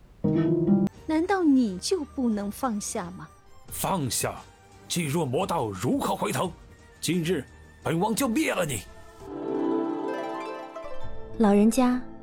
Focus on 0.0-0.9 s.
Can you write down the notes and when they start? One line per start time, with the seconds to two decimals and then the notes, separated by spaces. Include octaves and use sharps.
0.24 D#3
0.35 E3
0.45 F3
0.67 G3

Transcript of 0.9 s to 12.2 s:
难道你就不能放下吗？放下？既若魔道，如何回头？今日本王就灭了你！老人家，